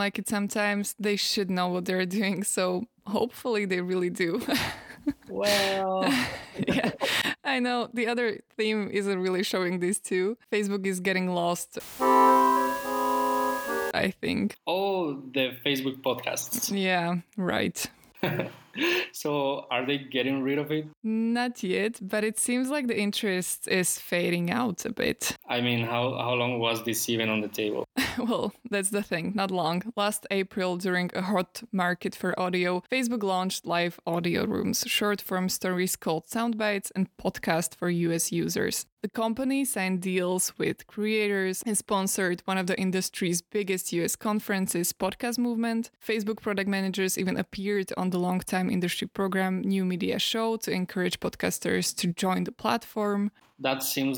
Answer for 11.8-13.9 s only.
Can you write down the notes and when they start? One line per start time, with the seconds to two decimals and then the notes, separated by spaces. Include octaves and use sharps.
12.00 C4 E4 G4 A4
12.27 C5
12.56 C#5
12.83 C4 E4 G#4
13.66 A#3 D4 G4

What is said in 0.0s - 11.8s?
like it sometimes, they should know what they're doing, so hopefully they really do. well, yeah. I know the other theme isn't really showing this too. Facebook is getting lost,